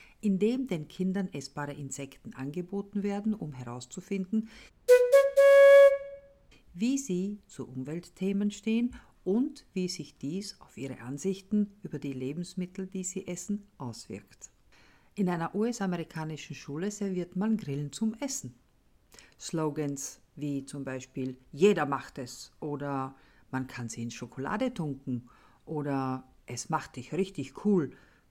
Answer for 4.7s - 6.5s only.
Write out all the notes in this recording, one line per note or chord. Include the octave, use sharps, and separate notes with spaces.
B4
C#5
C#5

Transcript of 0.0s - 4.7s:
in dem den Kindern essbare Insekten angeboten werden, um herauszufinden,